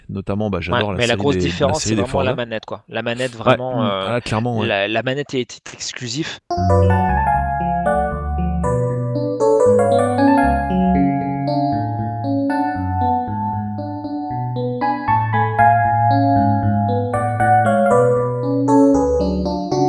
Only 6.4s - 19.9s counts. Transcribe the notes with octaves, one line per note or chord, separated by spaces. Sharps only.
F4
F#2
B4 D5
F#3
F#5 A5
C#2 G#5
A5
F5 G#5
C#2
F3
A3 D5 F#5
D2
F3
B2 B4 D5
B2
D4
D4 A4 C#5
B4 D5
G#2
C#5 F5
B3
D5 F#5
C#4 G#5
A5
F5 G#5
C#2
F#3
C#3
C#3
D4
A2
A2
C#4
D4 F#5 A5
F#2
B3
G#2
G#2
D4
D4
B2
B3
D4 G#5 B5
A2 A5 C#6
A3 G#5 B5
A2 F5 G#5
A2
C#4
G#2
G#2
B3
A2 D5 F#5
A2 D5 F#5
G#3 C#5 F5
F5
B2 B4 D5
B2
C#4
C#4 A4 C#5
D2 G#4 B4
F#3 D4
D4 F4
C#3 D4 F#4